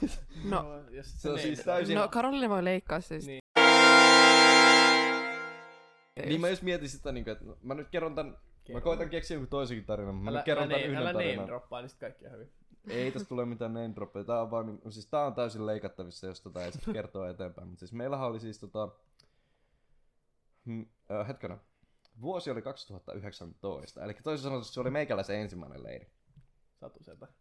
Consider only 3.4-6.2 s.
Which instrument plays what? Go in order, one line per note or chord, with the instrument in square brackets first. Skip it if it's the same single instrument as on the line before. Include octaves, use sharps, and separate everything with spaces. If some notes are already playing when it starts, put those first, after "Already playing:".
[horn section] E3 C4 A#4 F5